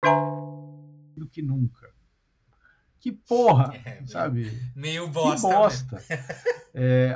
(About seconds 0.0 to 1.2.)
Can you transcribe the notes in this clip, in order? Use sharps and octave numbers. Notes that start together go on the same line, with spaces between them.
D3 D4 B4 E5 G#5 A#5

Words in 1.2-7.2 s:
do que nunca. Que porra, é, sabe? Meio bosta. Que bosta. é,